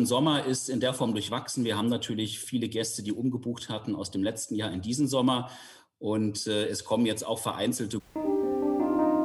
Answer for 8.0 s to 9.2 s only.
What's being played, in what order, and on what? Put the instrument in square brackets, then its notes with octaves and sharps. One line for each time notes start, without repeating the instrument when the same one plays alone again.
[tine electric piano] D#4
[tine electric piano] D4 [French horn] G4
[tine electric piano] C4
D4
[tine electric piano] D#4 [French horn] F4
[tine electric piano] D#4